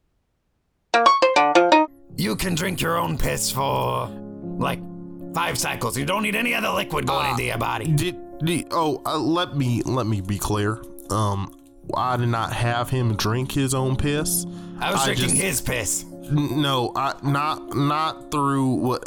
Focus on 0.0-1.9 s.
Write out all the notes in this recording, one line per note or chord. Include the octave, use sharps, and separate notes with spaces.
A#3
C#6
C5
D3
F3
D#4